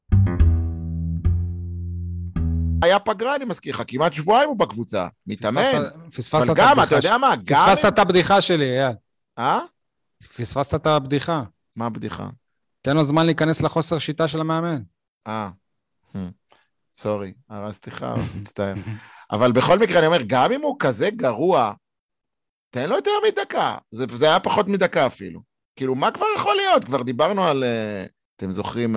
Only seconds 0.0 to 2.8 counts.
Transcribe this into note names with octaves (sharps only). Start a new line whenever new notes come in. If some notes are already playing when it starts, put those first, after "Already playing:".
G2
F2
E2
F2
E2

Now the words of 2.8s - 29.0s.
היה פגרה, אני מזכיר לך, כמעט שבועיים הוא בקבוצה, מתאמן. פספסת את הבדיחה. גם... פספסת את הבדיחה שלי, אייל. אה? פספסת את הבדיחה. מה הבדיחה? תן לו זמן להיכנס לחוסר שיטה של המאמן. אה. סורי, הרסתי לך, מצטער. אבל בכל מקרה, אני אומר, גם אם הוא כזה גרוע, תן לו יותר מדקה. זה היה פחות מדקה אפילו. כאילו, מה כבר יכול להיות? כבר דיברנו על, uh, אתם זוכרים,